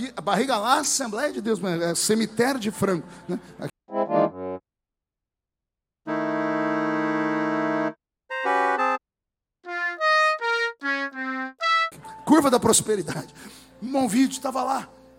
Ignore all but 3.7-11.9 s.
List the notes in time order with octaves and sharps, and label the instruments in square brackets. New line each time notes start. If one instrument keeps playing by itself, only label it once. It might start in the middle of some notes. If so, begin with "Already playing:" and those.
[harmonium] G#3 C4 E4
D#3 E3 G#3 A#3 D4 F4
F#2
[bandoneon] D#3 A3 D#4 E4
[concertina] C5 A#5
C#4 F#4 G4 B4
C4 G#4 A5
[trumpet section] F4
D#5
A#4
C#4
C4
E5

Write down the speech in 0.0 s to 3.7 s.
a barriga lá, Assembleia de Deus, é cemitério de frango, né?